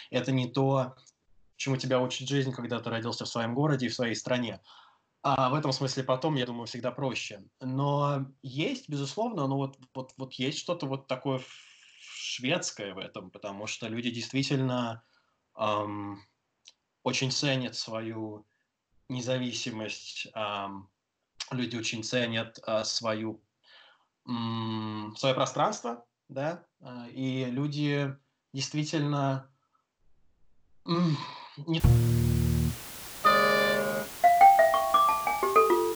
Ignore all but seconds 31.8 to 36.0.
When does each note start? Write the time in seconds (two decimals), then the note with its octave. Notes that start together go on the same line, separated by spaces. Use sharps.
31.84 D#2 A#2
33.25 D#2 C#3 G#3 D5 D#6
34.24 F5
34.41 G5
34.59 E5
34.74 C#6
34.94 D6
35.09 A5
35.27 G#5
35.43 G4
35.56 A4
35.70 F4